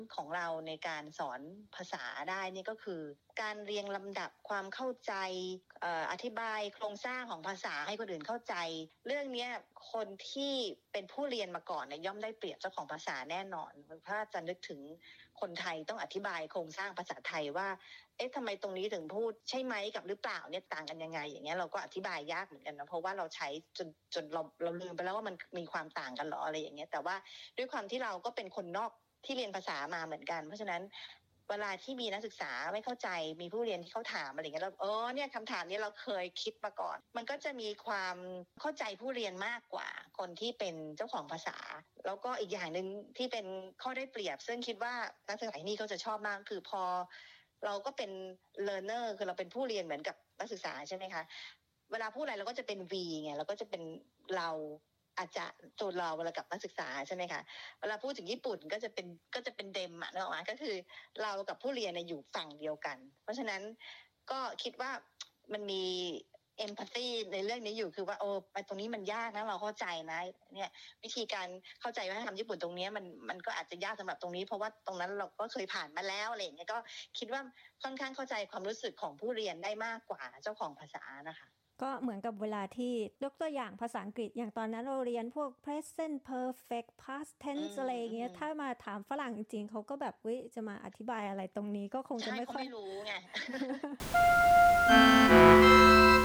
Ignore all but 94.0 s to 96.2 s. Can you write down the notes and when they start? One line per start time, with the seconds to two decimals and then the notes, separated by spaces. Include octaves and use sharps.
94.14 F5
94.88 A3 A#3 C4 G6
95.27 D2 B2 E3 B5
95.61 C5 C6 E6